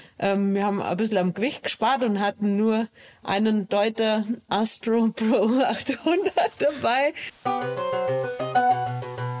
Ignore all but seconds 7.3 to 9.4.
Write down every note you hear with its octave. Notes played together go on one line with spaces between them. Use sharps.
B3 G4
C3 B4
F#3 C5
F#3
C3
B3
C3 D#5
B3 F#5
B2
B2
B2
B2